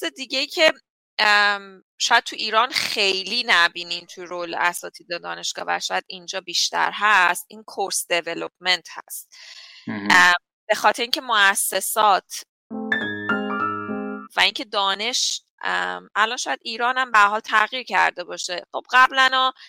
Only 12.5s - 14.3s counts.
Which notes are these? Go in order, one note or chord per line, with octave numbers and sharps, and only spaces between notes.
A3 C4
A6
G#2 G#6
G#3 C4 F6
D6
G#2 E6
G#3 C4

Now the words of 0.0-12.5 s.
دیگه که شاید تو ایران خیلی نبینین تو role اساتید دانشگاه و شاید اینجا بیشتر هست. این course development هست. به خاطر اینکه مؤسسات